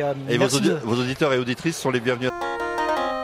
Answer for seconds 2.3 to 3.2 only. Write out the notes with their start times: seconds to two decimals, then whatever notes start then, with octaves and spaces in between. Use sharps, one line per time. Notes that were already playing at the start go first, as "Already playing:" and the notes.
Already playing: F4
2.41 C#4 A#4
2.59 D#4 F4
2.78 D#4 D#5
2.89 D#4
2.97 C4 C#4